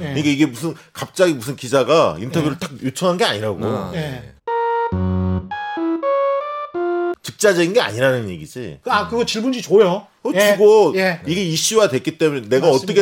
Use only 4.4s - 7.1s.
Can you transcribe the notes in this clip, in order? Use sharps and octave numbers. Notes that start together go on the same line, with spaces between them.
A#4
F#2
G#5
E4
C#5
D5
F4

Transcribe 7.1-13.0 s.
즉자적인 게 아니라는 얘기지. 아, 그거 질문지 줘요. 그거 예. 주고 예. 이게 이슈화 됐기 때문에 내가 맞습니다.